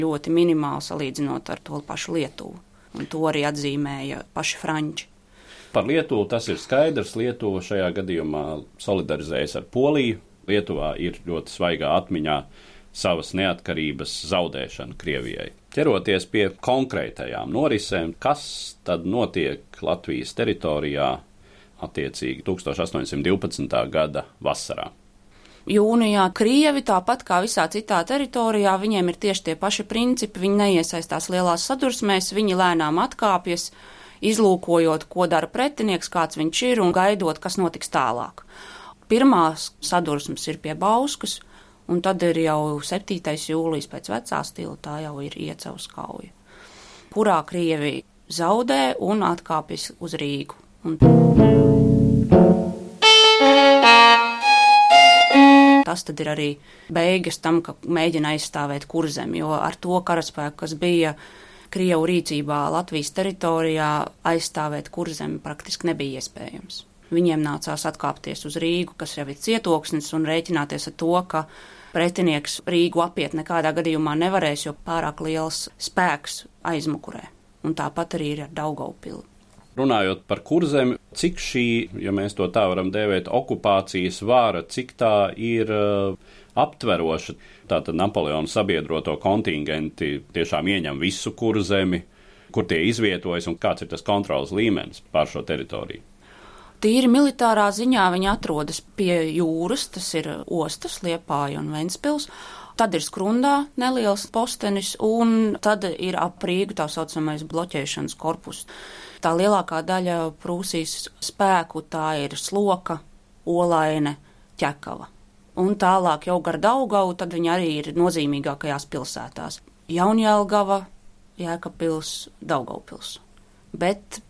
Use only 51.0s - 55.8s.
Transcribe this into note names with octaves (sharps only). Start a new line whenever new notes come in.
C3 E3 A#3
D1 A2 C#3 A3
F3 F#3 G#3 A3
A4
C#4
A#3
G#5
F5
C#4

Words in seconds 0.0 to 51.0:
ļoti minimāla salīdzinot ar to pašu Lietuvu. Un to arī atzīmēja paši franči. Par Lietuvu tas ir skaidrs. Lietuva šajā gadījumā solidarizējas ar Poliju. Lietuvā ir ļoti svaigā atmiņā savas neatkarības zaudēšana Krievijai. Ķeroties pie konkrētajām norisēm, kas tad notiek Latvijas teritorijā attiecīgi 1812. gada vasarā. Jūnijā Krievi, tāpat kā visā citā teritorijā, viņiem ir tieši tie paši principi. Viņi neiesaistās lielās sadursmēs, viņi lēnām atkāpjas, izlūkojot, ko dara pretinieks, kāds viņš ir un gaidot, kas notiks tālāk. Pirmās sadursmes ir pie Bauskas, un tad ir jau 7. jūlijas pēc vecā stila, tā jau ir iecavs kauja, kurā Krievi zaudē un atkāpjas uz Rīgu. Un